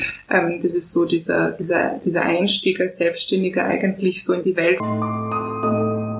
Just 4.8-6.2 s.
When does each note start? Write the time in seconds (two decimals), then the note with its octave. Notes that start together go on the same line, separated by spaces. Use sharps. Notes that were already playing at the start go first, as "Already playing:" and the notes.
Already playing: A2 A3 D#4 C6
5.02 D6
5.32 D#6
5.63 A2 A3 D#4 D#6